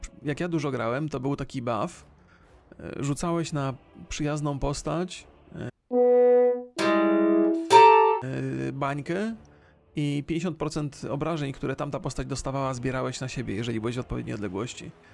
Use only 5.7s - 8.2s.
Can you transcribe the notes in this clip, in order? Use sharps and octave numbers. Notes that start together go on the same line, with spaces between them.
B3
G3 G#3 E4
G4 A4 A#5